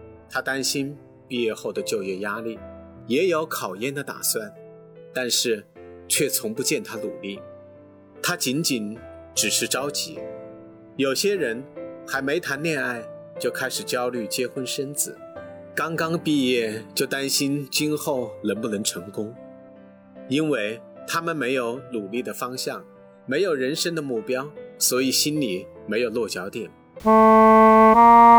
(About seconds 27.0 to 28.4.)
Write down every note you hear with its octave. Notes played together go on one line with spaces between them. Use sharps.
A3
A#3